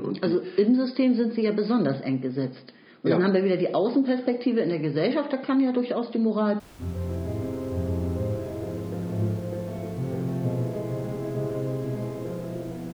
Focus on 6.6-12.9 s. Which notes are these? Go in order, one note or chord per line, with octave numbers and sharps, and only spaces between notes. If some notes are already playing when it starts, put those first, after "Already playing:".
F2 C3
C4
E4
G#2 G#3
C3
C4
F2 E4
G#3
C3
G#2 C4
E4
G#3
F3
C4
F3
G#2 A3
F3
C4
F3
A3
F3
C3 C4
F3
A3
B2 G#3
E4
G#3
C3 C4
G#3
E4
C3 G#3
C4
G#3
B2 E4
G#3
C4
F3
E4
F3
B3